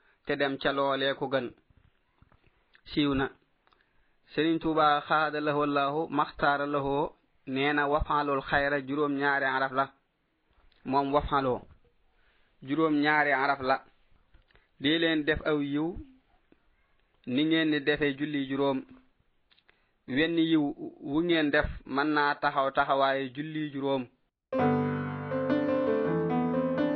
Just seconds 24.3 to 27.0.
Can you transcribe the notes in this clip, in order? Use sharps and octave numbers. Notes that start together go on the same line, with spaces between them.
C4
G2 D3 B3
C4
D4
C4
A3
F2 E3 A3
B3
C4
D4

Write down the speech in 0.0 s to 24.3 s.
te dem ca loolee ko gën. Siiw na. Sëriñ tuuba xaada lahoo lahu maxtaara lahoo nee na wafaalul xayra juróom ñaari araf la. Moom wafaaloo. Juróom ñaari araf la. Di leen def aw yiw ni ngeen di defee julli juróom. Wenn yiw wu ngeen def mën naa taxaw taxawaaye julli juróom